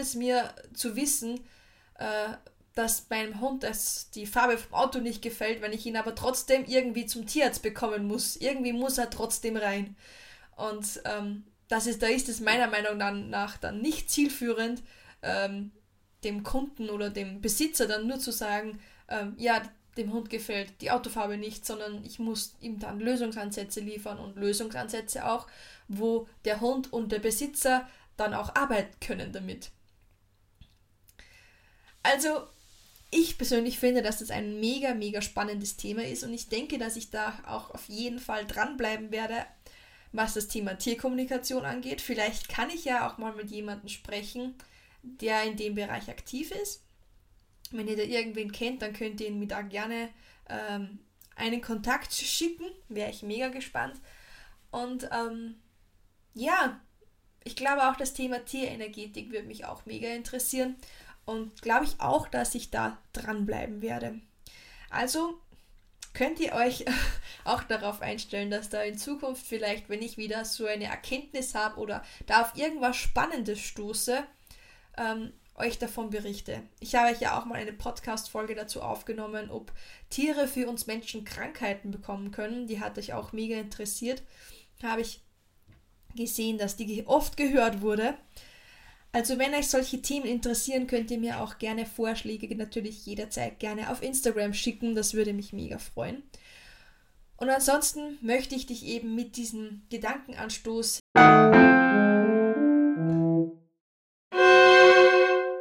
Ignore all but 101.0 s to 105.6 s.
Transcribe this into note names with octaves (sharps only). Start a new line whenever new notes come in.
D#3 A3 F#5
F3 C4
G#3
A3
D4
E3
F#4 C5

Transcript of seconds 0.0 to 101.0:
es mir zu wissen, äh, dass meinem Hund das, die Farbe vom Auto nicht gefällt, wenn ich ihn aber trotzdem irgendwie zum Tierarzt bekommen muss. Irgendwie muss er trotzdem rein. Und ähm, das ist, da ist es meiner Meinung nach dann nicht zielführend, ähm, dem Kunden oder dem Besitzer dann nur zu sagen, ähm, ja, dem Hund gefällt die Autofarbe nicht, sondern ich muss ihm dann Lösungsansätze liefern und Lösungsansätze auch, wo der Hund und der Besitzer dann auch arbeiten können damit. Also ich persönlich finde, dass das ein mega, mega spannendes Thema ist und ich denke, dass ich da auch auf jeden Fall dranbleiben werde, was das Thema Tierkommunikation angeht. Vielleicht kann ich ja auch mal mit jemandem sprechen, der in dem Bereich aktiv ist. Wenn ihr da irgendwen kennt, dann könnt ihr ihn mir da gerne ähm, einen Kontakt schicken. Wäre ich mega gespannt. Und ähm, ja, ich glaube auch das Thema Tierenergetik würde mich auch mega interessieren. Und glaube ich auch, dass ich da dranbleiben werde. Also könnt ihr euch auch darauf einstellen, dass da in Zukunft vielleicht, wenn ich wieder so eine Erkenntnis habe oder da auf irgendwas Spannendes stoße, ähm, euch davon berichte. Ich habe euch ja auch mal eine Podcast-Folge dazu aufgenommen, ob Tiere für uns Menschen Krankheiten bekommen können. Die hat euch auch mega interessiert. Habe ich gesehen, dass die oft gehört wurde. Also wenn euch solche Themen interessieren, könnt ihr mir auch gerne Vorschläge natürlich jederzeit gerne auf Instagram schicken. Das würde mich mega freuen. Und ansonsten möchte ich dich eben mit diesem Gedankenanstoß